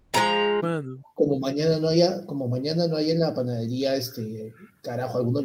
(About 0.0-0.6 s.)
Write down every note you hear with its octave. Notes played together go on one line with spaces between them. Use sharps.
A#2 F3 G#3 A#5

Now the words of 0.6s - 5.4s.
mano. como mañana no haya, como mañana no haya en la panadería, este, carajo, alguno de